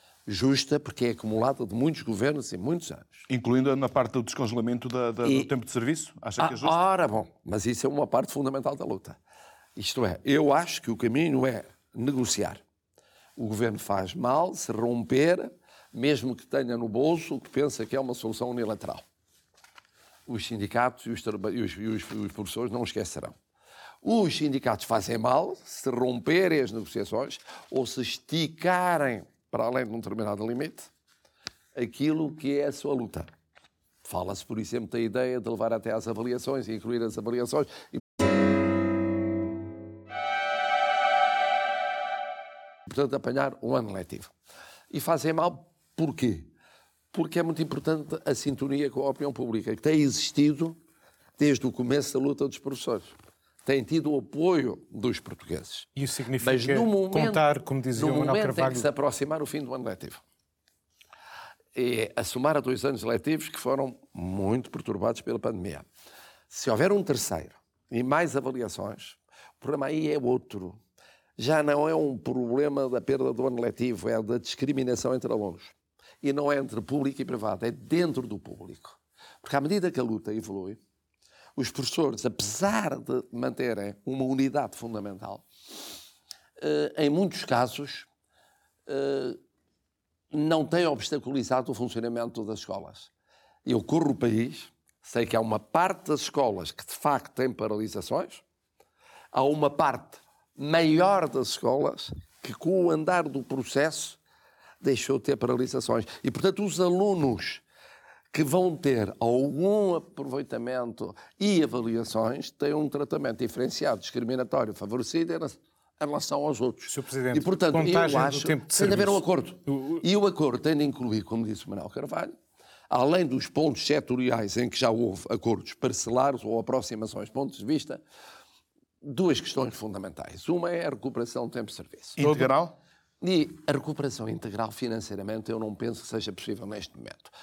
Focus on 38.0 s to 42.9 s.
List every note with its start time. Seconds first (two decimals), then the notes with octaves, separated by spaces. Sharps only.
38.19 G2 F#3 C4 E4 G#4
40.11 D5 E5 F#5 G5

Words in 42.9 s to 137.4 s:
portanto, apanhar um ano letivo. E fazem mal porquê? Porque é muito importante a sintonia com a opinião pública, que tem existido desde o começo da luta dos professores. Tem tido o apoio dos portugueses. Isso significa Mas no momento, contar, como dizia no o Manuel Carvalho... tem que se aproximar o fim do ano letivo é a somar a dois anos letivos que foram muito perturbados pela pandemia. Se houver um terceiro e mais avaliações, o problema aí é outro. Já não é um problema da perda do ano letivo, é da discriminação entre alunos. E não é entre público e privado, é dentro do público. Porque à medida que a luta evolui, os professores, apesar de manterem uma unidade fundamental, eh, em muitos casos, eh, não tem obstaculizado o funcionamento das escolas. Eu corro o país, sei que há uma parte das escolas que de facto tem paralisações, há uma parte maior das escolas que, com o andar do processo, deixou de ter paralisações. E, portanto, os alunos que vão ter algum aproveitamento e avaliações têm um tratamento diferenciado, discriminatório, favorecido em relação aos outros. Sr. Presidente, e, portanto, eu acho que tem de haver um acordo. E o acordo tem de incluir, como disse o Manuel Carvalho, além dos pontos setoriais em que já houve acordos parcelares ou aproximações de pontos de vista, duas questões fundamentais. Uma é a recuperação do tempo de serviço. Integral? E a recuperação integral financeiramente eu não penso que seja possível neste momento.